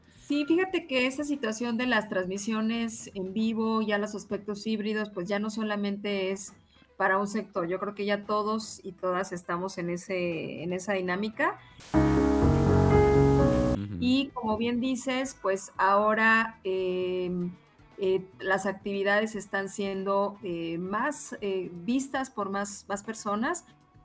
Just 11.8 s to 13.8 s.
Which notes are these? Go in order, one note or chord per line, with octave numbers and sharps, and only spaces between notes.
C#2 D#4
C#3
F#1
F#2 C#3
C#2 G#4
C#3
B1 C#5